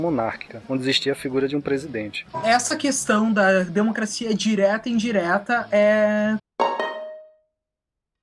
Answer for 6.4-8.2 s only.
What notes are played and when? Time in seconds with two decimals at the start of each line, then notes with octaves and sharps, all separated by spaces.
6.60 C#5 A#5
6.79 D#5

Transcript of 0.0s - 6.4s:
monárquica, onde existia a figura de um presidente. Essa questão da democracia direta e indireta é.